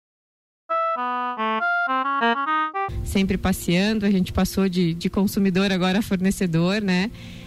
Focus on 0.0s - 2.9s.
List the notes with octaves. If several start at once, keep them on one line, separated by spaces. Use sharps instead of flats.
E5
B3
A3
F5
C4
C#4
A#3
C#4
D#4
G4